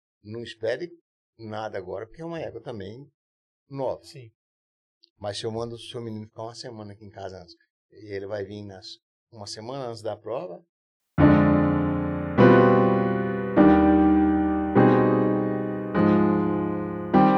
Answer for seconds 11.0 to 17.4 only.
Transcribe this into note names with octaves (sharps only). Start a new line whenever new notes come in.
F2 D3 G#3 D4
B2 G3 C4 F4 B4
D#2 D#3 G3 D4 G4
B2 G3 C4 D#4 G#4
G#2 F3 G#3
D#3 G3 C4 G4